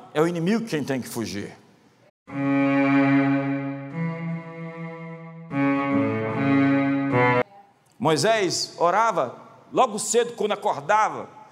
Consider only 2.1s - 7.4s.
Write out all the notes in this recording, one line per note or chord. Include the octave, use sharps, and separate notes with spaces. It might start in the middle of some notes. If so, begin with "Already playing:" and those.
C#3
E3
E3
C#3
A2
C#3
B2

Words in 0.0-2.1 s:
É o inimigo quem tem que fugir.